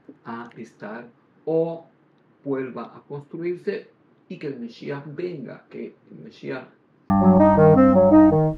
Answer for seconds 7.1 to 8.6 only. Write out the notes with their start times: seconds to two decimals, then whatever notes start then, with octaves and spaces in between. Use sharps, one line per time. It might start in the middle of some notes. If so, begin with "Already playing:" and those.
Already playing: G2
7.21 F#3
7.39 D#4
7.57 D#3
7.75 C4
7.94 F#3
8.11 D#4
8.31 D#3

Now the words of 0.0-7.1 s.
a estar o vuelva a construirse y que el Mesías venga, que el Mesías